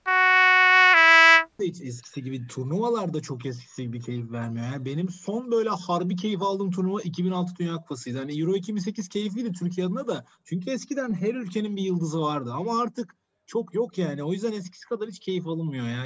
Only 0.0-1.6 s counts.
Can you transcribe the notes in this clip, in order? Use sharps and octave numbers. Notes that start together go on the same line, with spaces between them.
F#4
E4